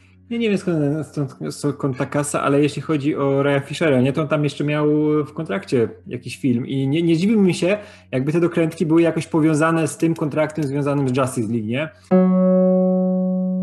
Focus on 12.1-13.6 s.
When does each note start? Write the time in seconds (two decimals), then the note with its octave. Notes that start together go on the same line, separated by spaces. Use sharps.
12.11 F#3